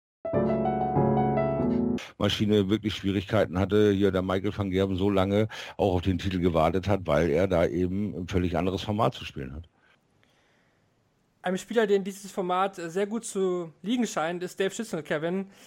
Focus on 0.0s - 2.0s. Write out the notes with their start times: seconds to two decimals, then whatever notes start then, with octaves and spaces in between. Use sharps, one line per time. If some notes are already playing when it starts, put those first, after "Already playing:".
0.25 E5
0.33 C#2 C#3 F#3 A3 D5
0.49 E5
0.65 F#5
0.81 F#5
0.95 C#2 C#3 F#3 A3 G#5
1.17 F#5
1.37 E5
1.58 E2 B2 F#3 A3